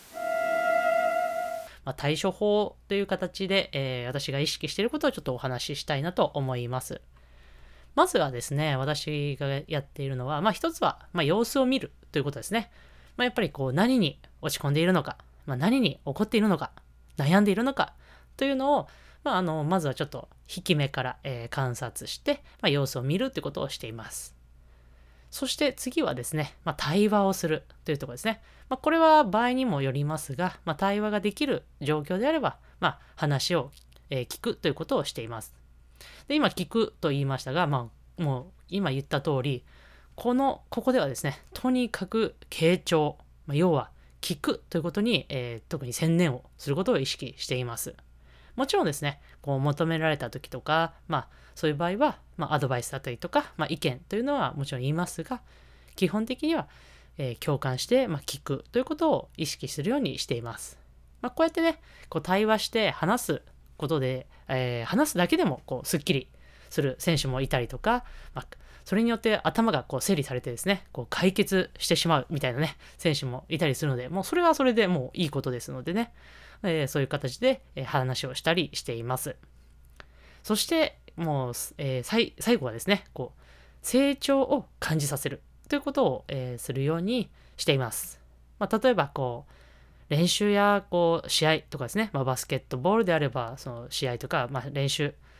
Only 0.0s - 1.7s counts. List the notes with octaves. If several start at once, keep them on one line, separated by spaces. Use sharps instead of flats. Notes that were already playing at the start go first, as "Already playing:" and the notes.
E5 F5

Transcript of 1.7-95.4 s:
まあ、対処法という形で、えー私が意識していることをちょっとお話ししたいなと思います。まずはですね、私がやっているのは、まあ一つは、まあ様子を見るということですね。まあやっぱりこう何に落ち込んでいるのか、まあ何に怒っているのか、悩んでいるのかというのを、まああの、まずはちょっと引き目から、えー観察して、まあ様子を見るということをしています。そして次はですね、まあ、対話をするというところですね。まあ、これは場合にもよりますが、まあ、対話ができる状況であれば、まあ、話を、えー聞くということをしています。で、今聞くと言いましたが、まあ、もう今言った通り、この、ここではですね、とにかく傾聴、まあ、要は聞くということに、えー特に専念をすることを意識しています。もちろんですね、こう求められた時とか、まあそういう場合は、まあアドバイスだったりとか、まあ意見というのはもちろん言いますが、基本的には、えー共感して、まあ、聞くということを意識するようにしています。まあこうやってね、こう対話して話すことで、えー話すだけでもこうすっきりする選手もいたりとか、まあ、それによって頭がこう整理されてですね、こう解決してしまうみたいなね、選手もいたりするので、もうそれはそれでもういいことですのでね、えーそういう形で、話をしたりしています。そして、もう、えー最最後はですね、こう、成長を感じさせるということを、えーするようにしています。まあ、例えば、こう、練習やこう試合とかですね、まあ、バスケットボールであれば、その試合とか、ま、練習、